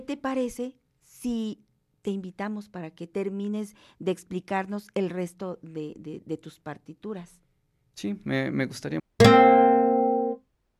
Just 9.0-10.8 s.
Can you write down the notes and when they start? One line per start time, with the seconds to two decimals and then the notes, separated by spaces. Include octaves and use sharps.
9.20 A#3 C4